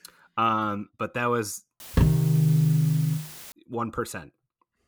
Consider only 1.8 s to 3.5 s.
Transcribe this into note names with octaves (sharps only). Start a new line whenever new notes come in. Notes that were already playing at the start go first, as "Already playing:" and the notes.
C3 D#3